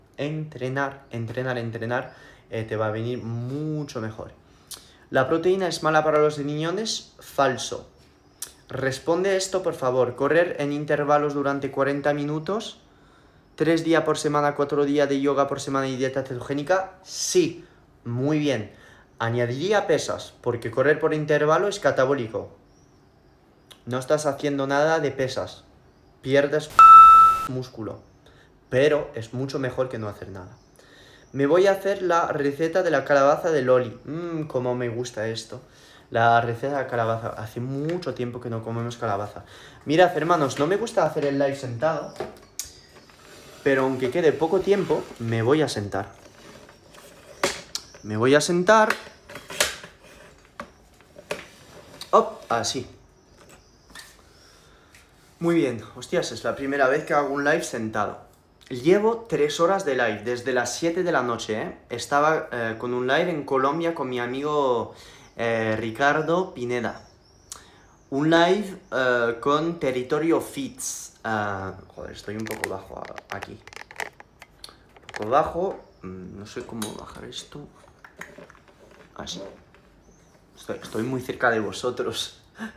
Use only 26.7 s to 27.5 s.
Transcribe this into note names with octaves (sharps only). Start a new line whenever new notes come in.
E6